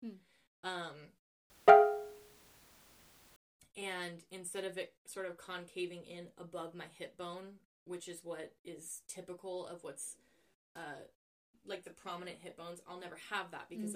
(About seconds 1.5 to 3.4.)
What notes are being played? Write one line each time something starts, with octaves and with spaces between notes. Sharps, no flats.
G#4 E5 F5 G5 F6